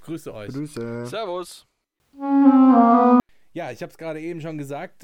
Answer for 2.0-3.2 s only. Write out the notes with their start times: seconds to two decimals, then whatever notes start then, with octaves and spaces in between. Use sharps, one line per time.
2.16 C#4
2.45 C4
2.73 A#3
2.93 B3